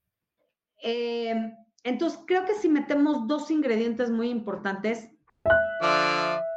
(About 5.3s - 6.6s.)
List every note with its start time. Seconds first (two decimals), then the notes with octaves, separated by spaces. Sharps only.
5.46 E5 F#6
5.82 D3 F3 D5